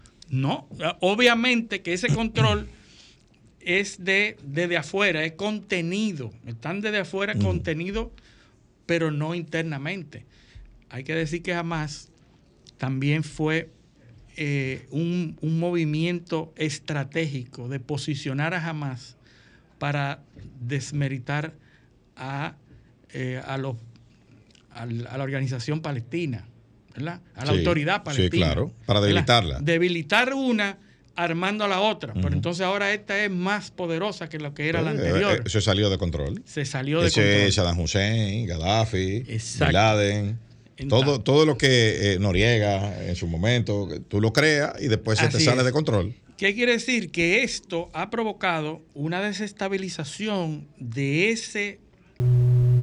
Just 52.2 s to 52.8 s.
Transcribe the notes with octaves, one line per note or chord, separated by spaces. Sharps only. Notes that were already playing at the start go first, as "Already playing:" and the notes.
Already playing: B2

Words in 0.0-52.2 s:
No, obviamente que ese control es de desde afuera, es contenido. Están desde afuera contenido, pero no internamente. Hay que decir que Hamas también fue eh, un, un movimiento estratégico de posicionar a Hamas para desmeritar a, eh, a, los, al- a la organización palestina, ¿verdad? A la Sí, autoridad sí, palestina. claro, para ¿verdad? debilitarla. Debilitar una armando a la otra. Pero entonces ahora esta es más poderosa que lo que era la Eh, anterior. eh, Eso salió de control. Se salió de Ese control. Saddam Hussein, Gaddafi. Bin Laden. En- Todo, todo lo que eh, Noriega en su momento, tú lo creas y después se te sale es. de control. ¿Qué quiere decir? Que esto ha provocado una desestabilización de ese